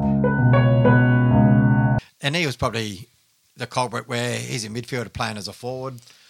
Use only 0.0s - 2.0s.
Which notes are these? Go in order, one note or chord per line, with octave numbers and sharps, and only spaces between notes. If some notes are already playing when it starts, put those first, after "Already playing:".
Already playing: C#2
B4
B2
C#5
B2 B4
C#2